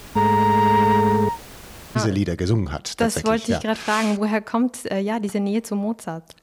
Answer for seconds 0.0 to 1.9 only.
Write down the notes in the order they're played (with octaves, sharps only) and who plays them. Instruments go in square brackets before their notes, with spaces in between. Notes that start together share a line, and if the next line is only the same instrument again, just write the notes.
[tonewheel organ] G#2 G#3 A3 [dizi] A#5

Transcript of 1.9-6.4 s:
diese Lieder gesungen hat. Das wollte ich ja. gerade fragen. Woher kommt äh, ja diese Nähe zu Mozart?